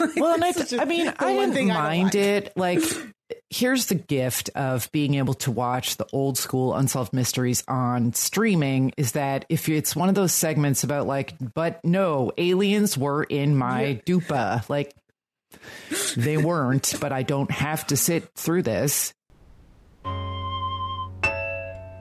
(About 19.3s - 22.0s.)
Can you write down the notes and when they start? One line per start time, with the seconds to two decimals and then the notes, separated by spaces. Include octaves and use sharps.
20.04 F#2 G#3 C6
21.23 C#5 E5 A5 E7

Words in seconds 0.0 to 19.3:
Well, and I, this is th- just I mean, I didn't thing I don't mind like. it. Like, here's the gift of being able to watch the old school unsolved mysteries on streaming is that if it's one of those segments about like, but no, aliens were in my dupa, like they weren't, but I don't have to sit through this